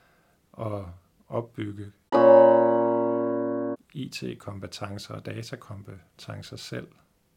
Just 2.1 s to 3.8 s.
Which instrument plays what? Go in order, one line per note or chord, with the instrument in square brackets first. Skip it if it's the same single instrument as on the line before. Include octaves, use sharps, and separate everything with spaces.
[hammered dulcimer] A#2 C#4 B5